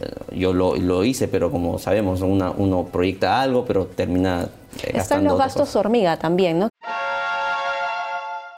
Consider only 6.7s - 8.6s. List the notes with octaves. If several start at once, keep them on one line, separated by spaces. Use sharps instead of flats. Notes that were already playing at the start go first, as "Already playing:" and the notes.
C#5 F5 G5 A5 A#5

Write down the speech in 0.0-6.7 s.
yo lo, lo, hice, pero como sabemos, uno proyecta algo, pero termina eh, Están los gastos hormiga también, ¿no?